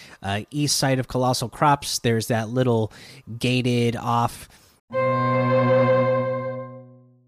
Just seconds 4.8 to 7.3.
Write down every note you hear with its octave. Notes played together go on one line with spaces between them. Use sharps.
B2 C5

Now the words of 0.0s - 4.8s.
uh, east side of Colossal Crops. There's that little gated off